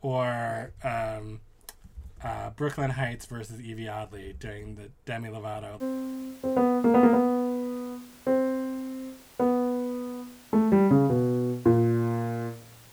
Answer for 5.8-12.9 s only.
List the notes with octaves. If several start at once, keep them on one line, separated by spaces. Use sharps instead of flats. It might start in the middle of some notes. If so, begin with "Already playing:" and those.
Already playing: C4
C4
B3
A#3
B3
A#3
B3
C4
B3
A3
G3
C#3
B2
A#2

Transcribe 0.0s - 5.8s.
or um, uh, Brooke Lynn Hytes versus Yvie Oddly during the Demi Lovato.